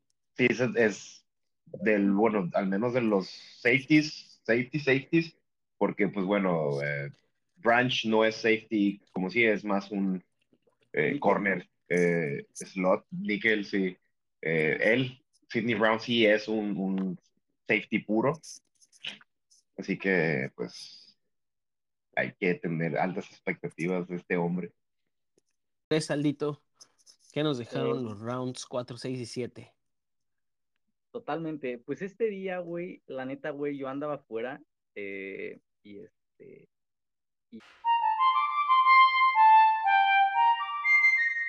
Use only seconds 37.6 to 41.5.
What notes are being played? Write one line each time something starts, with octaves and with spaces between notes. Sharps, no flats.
A#5
A5
C6
D6
D6
C6
C6
A5
G5
A#5
D6
C7
C7
A#6